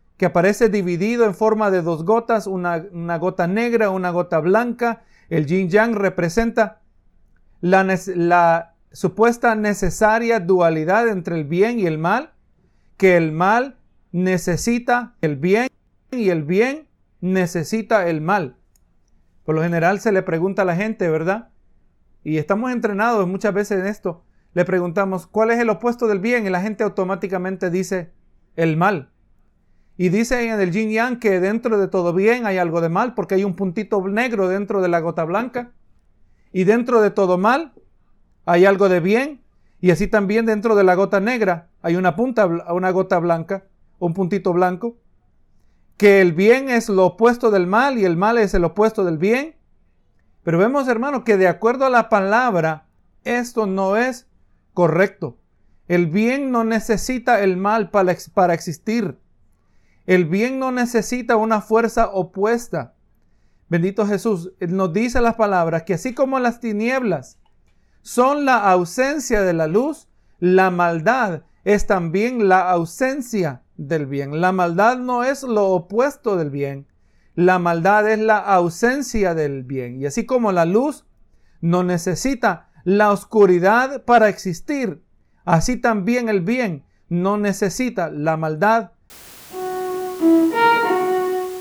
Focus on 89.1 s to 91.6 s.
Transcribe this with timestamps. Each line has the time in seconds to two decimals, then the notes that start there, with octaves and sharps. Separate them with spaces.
89.54 F#4
90.20 E4
90.53 A#4
90.86 F#4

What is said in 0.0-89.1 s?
que aparece dividido en forma de dos gotas, una, gota negra, una gota blanca. El yin yang representa la, la supuesta necesaria dualidad entre el bien y el mal, que el mal necesita el bien y el bien necesita el mal. Por lo general se le pregunta a la gente, ¿verdad? Y estamos entrenados muchas veces en esto. Le preguntamos, ¿cuál es el opuesto del bien? Y la gente automáticamente dice, el mal. Y dice en el yin yang que dentro de todo bien hay algo de mal porque hay un puntito negro dentro de la gota blanca. Y dentro de todo mal hay algo de bien. Y así también dentro de la gota negra hay una punta, una gota blanca, un puntito blanco. Que el bien es lo opuesto del mal y el mal es el opuesto del bien. Pero vemos, hermano, que de acuerdo a la palabra, esto no es correcto. El bien no necesita el mal para, para existir. El bien no necesita una fuerza opuesta. Bendito Jesús, nos dice las palabras que así como las tinieblas son la ausencia de la luz, la maldad es también la ausencia del bien. La maldad no es lo opuesto del bien. La maldad es la ausencia del bien. Y así como la luz no necesita la oscuridad para existir, así también el bien no necesita la maldad